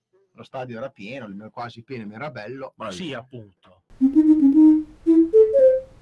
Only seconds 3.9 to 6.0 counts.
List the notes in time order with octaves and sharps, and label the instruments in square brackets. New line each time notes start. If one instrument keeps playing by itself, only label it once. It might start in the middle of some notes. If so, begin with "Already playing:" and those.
[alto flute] C4
D#4
D#4
C#4
D#4
E4
A4
C#5
C5